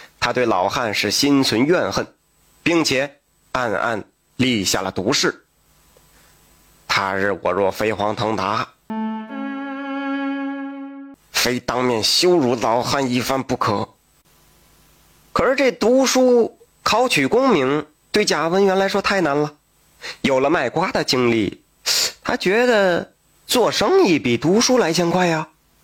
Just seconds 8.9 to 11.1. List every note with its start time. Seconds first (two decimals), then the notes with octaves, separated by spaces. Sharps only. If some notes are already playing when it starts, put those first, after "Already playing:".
Already playing: A3
9.34 C#4